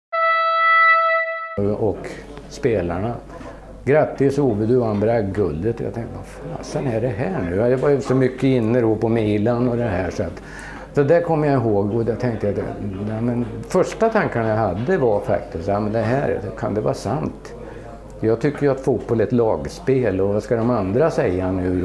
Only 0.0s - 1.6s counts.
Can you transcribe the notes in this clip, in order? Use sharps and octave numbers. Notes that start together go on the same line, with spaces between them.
E5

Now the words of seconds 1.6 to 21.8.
och spelarna. Grattis Ove, du vann bragdguldet. Jag tänkte, vad fasen är det här nu? Jag var ju så mycket inne då på Milan och det här. Så, att, så det kommer jag ihåg och jag tänkte att ja, men första tankarna jag hade var faktiskt, ja men det här, kan det vara sant? Jag tycker ju att fotboll är ett lagspel och vad ska de andra säga nu?